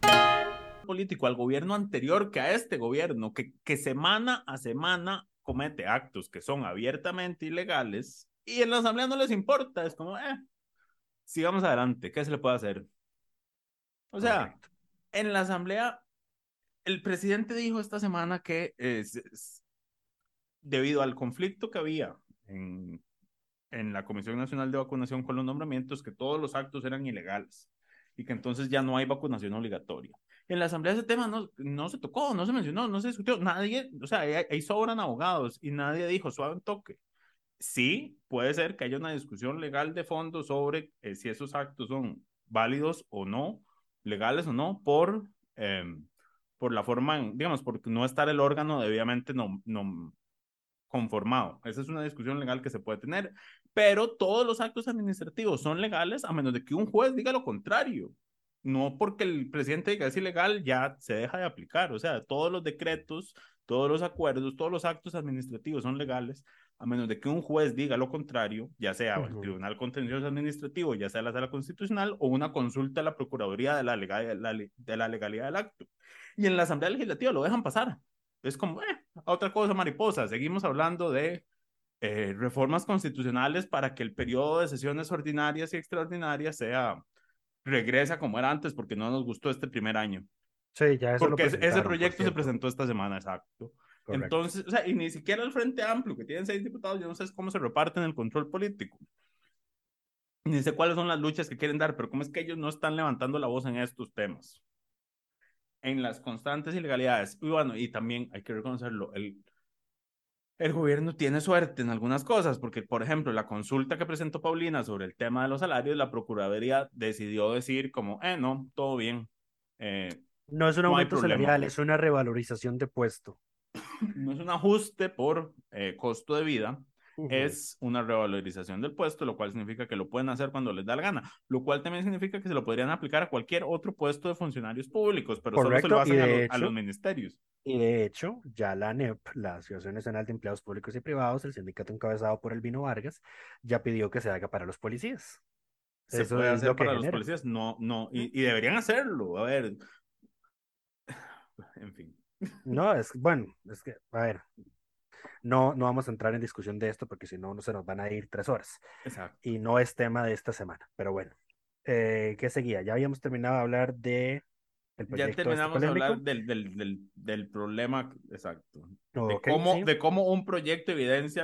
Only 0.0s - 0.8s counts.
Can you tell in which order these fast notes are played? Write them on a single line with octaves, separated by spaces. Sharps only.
G#4 D#5 F4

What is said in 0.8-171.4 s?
político al gobierno anterior que a este gobierno, que, que semana a semana comete actos que son abiertamente ilegales y en la asamblea no les importa, es como, eh, sigamos adelante, ¿qué se le puede hacer? O sea, en la asamblea, el presidente dijo esta semana que debido al conflicto que había en, en la Comisión Nacional de Vacunación con los nombramientos que todos los actos eran ilegales y que entonces ya no hay vacunación obligatoria. En la asamblea ese tema no, no se tocó, no se mencionó, no se discutió, nadie, o sea, ahí, sobran abogados y nadie dijo suave un toque. Sí, puede ser que haya una discusión legal de fondo sobre eh, si esos actos son válidos o no, legales o no, por, em, por la forma, digamos, por no estar el órgano debidamente no, no, conformado. Esa es una discusión legal que se puede tener, pero todos los actos administrativos son legales a menos de que un juez diga lo contrario. No porque el presidente diga es ilegal, ya se deja de aplicar. O sea, todos los decretos, todos los acuerdos, todos los actos administrativos son legales, a menos de que un juez diga lo contrario, ya sea el Tribunal Contencioso Administrativo, ya sea la Sala Constitucional o una consulta a la Procuraduría de la, de la legalidad del acto. Y en la Asamblea Legislativa lo dejan pasar. Es como, eh, otra cosa mariposa. Seguimos hablando de eh, reformas constitucionales para que el periodo de sesiones ordinarias y extraordinarias sea, regresa como era antes, porque no nos gustó este primer año. Sí, ya eso Porque ese proyecto se presentó esta semana, exacto. Entonces, o sea, y ni siquiera el Frente Amplio, que tienen seis diputados, yo no sé cómo se reparten el control político. Ni sé cuáles son las luchas que quieren dar, pero cómo es que ellos no están levantando la voz en estos temas en las constantes ilegalidades. Y bueno, y también hay que reconocerlo, el, el gobierno tiene suerte en algunas cosas, porque, por ejemplo, la consulta que presentó Paulina sobre el tema de los salarios, la Procuraduría decidió decir como, eh, no, todo bien. Eh, no es un aumento salarial, es una revalorización de puesto. No es un ajuste por eh, costo de vida, Ujú. es una revalorización del puesto, lo cual significa que lo pueden hacer cuando les da la gana, lo cual también significa que se lo podrían aplicar a cualquier otro puesto de funcionarios públicos, pero solo se lo hacen a, a los ministerios. Y de hecho, ya la ANEP, la Asociación Nacional de Empleados Públicos y Privados, el sindicato encabezado por Elvino Vargas, ya pidió que se haga para los policías. Se Eso puede hacer lo para los policías, no, no, y, y deberían hacerlo, a ver, en fin. No, es bueno, es que, a ver, no, no vamos a entrar en discusión de esto porque si no, no se nos van a ir tres horas. Exacto. Y no es tema de esta semana, pero bueno. Eh, ¿qué seguía? Ya habíamos terminado de hablar de el Ya este terminamos de hablar del, del, del, del problema, exacto. De, cómo, sí. de cómo un proyecto evidencia